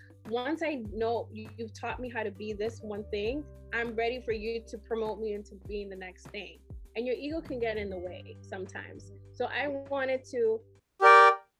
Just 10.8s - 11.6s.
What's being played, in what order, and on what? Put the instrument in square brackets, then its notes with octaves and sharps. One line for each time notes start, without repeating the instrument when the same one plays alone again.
[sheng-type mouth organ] G4 A#4 D5 G5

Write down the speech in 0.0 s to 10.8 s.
once I know you, have taught me how to be this one thing, I'm ready for you to promote me into being the next thing. And your ego can get in the way sometimes. So I wanted to